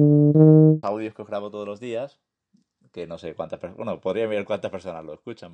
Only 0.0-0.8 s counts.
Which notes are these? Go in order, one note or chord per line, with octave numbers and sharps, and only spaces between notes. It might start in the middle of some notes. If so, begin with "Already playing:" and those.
Already playing: D3
D#3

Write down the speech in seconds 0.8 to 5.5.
audios que os grabo todos los días, que no sé cuántas personas, bueno, podría mirar cuántas personas lo escuchan,